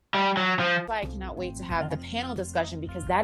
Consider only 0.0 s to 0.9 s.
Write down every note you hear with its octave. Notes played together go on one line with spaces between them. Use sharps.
G3
F#3
F3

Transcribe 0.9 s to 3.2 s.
why I cannot wait to have the panel discussion because that